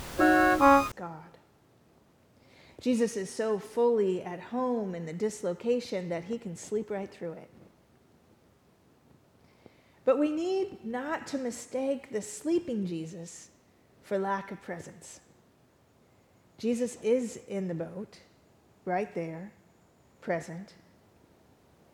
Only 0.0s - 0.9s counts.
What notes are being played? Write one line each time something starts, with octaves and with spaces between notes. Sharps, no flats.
D#4 F#4 C#5 E6
C#4 C6 D#6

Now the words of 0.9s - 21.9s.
God. Jesus is so fully at home in the dislocation that he can sleep right through it. But we need not to mistake the sleeping Jesus for lack of presence. Jesus is in the boat, right there, present.